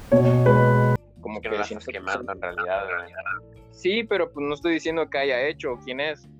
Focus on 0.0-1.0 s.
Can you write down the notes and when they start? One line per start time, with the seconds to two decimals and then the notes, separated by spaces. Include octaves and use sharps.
0.12 B2 C#5
0.46 G#3 B4